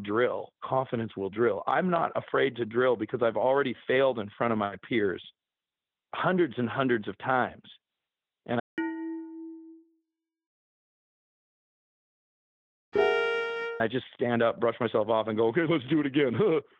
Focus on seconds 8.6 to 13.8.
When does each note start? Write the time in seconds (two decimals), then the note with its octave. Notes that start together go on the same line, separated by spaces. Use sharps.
8.78 E4
12.95 G#4 A#4 E5 F#5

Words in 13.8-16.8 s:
I just stand up, brush myself off, and go, okay, let's do it again.